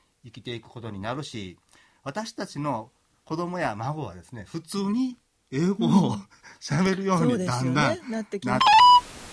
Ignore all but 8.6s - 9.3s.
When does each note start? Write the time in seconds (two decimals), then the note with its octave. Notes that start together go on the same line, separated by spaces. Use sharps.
8.61 C6
8.68 G#5
8.74 A5
8.80 B5